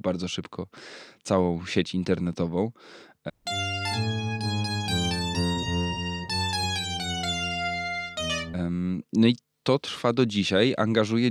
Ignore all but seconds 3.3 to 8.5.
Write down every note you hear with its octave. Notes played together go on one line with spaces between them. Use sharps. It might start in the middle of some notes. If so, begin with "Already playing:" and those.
G2 F5
A5
A2 G#5
G#2 G#5
G#5
F2 G5
A5
F2 A#5
F2
F2
F#2 A5
G#5
F2 G5
F#5
F5
E2 D#5
D5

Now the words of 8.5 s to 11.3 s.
No i to trwa do dzisiaj. Angażuje